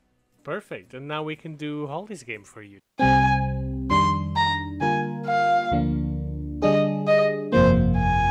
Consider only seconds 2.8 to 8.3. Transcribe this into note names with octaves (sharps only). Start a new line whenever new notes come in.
C2 C3 G3 C4 G#5
F2 D#3 G3 D4 C6
A#5
D3 G3 A#3 F4 A#4 G#5
F5
D2 D3 F3 A#3 D4
D3 G3 D4 G#4 D#5
D#5
G1 F2 C3 F3 A#3 C5
G#5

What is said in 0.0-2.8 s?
Perfect. And now we can do Hollie's game for you.